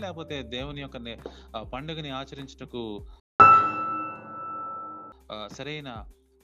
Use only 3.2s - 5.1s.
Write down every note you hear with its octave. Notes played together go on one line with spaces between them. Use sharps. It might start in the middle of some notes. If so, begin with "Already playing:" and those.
E6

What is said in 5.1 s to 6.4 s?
సరైన